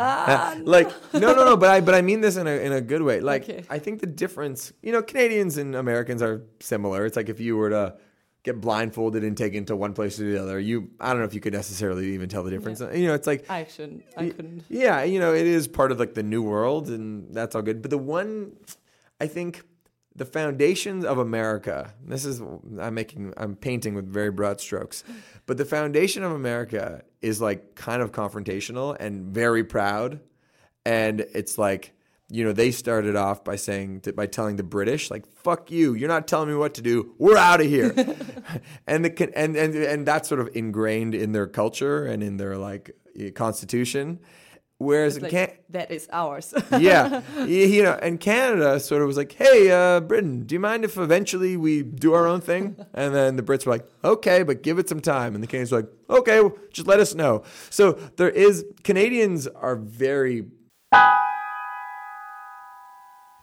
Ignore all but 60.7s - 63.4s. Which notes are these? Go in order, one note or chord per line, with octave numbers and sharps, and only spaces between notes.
G5 G#5 B5 D#6 F#6 G#6